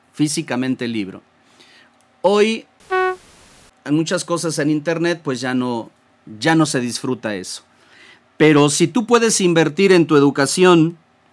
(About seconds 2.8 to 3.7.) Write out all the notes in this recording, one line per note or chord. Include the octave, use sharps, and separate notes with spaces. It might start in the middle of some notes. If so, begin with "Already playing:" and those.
F#4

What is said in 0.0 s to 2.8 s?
físicamente el libro. Hoy,